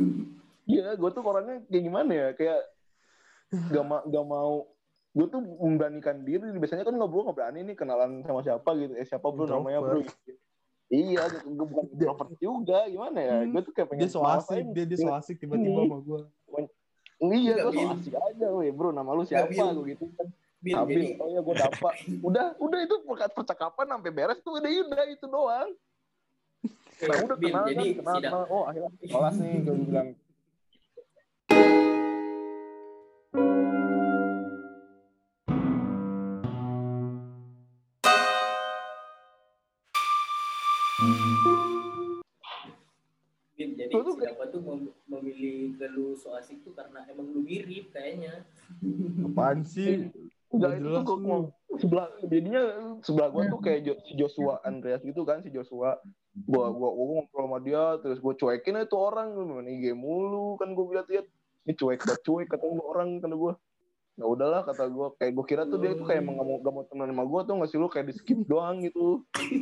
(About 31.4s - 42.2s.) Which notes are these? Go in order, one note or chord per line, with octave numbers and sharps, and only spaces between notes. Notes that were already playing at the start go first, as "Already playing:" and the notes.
D#4 G#4 B4
G2 C#4 B4 F5
B1 E3 B3 C4
G2
B2
C5 D#5 F#5
D6
A2 A#3
F4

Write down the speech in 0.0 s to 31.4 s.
Iya, gue tuh orangnya kayak gimana ya? Kayak gak, ma gak mau. Gue tuh memberanikan diri. Biasanya kan ngobrol nggak berani nih kenalan sama siapa gitu. Eh siapa bro namanya bro Introvert. iya gue bukan introvert juga. Gimana ya? Hmm. gue tuh kayak pengen Dia so asik, dia dia so asik tiba-tiba Hmm. sama gue. iya gue so Bil. asik aja weh bro. Nama lu siapa? gue gitu kan. Sabil, jadi oh ya gue dapat. Udah udah itu percakapan sampai beres tuh. Udah udah itu doang. Nah udah kenal jadi kan kenal, kenal. oh akhirnya kelas nih gue bilang